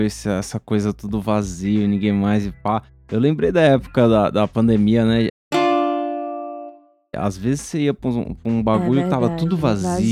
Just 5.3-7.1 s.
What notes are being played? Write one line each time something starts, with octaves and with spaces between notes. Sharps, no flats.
D4 F4